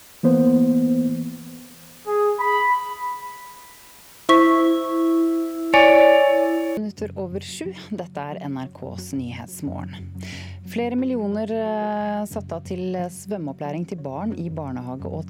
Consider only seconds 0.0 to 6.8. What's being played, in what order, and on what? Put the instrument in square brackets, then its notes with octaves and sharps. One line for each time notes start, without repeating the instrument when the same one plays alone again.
[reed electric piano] E3 A#3 B3 C5
[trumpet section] G#4
B5
[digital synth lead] E4 [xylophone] C5 C#6 B6
[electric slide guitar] C#5 D5 [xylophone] G#5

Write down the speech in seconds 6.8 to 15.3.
minutter over sju. Dette er NRKs Nyhetsmorgen. Flere millioner eh, satt av til svømmeopplæring til barn i barnehage og